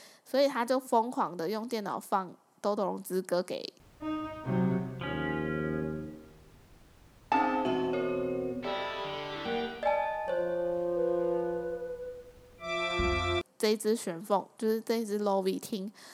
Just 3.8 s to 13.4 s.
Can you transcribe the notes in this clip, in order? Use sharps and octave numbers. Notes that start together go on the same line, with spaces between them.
D#4
C3 F#3
D#2 F3 C#4
C4 C#4 D#4 G#4 B4 C5 A5
E2 B2 C4 F#4 E5
A#4 C#5
G3 E4 A4 D#5
D3
E4 G4
A#3 E5 F#5 G5
D5 D#5 G#5 A5
F3 C5 C#5
B4
F3 E5 D6
F2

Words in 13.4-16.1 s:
这一只玄凤，就是这一只 Lovi 听，